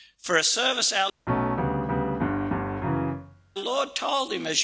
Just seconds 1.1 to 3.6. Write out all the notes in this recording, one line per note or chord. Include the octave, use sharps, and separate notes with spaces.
B1 B2 A3 C#4
D2 C#3 G3 B3
D2 C#3 G3 B3
G1 G2 D3
G1 G2 D3
F#2 C#3 E3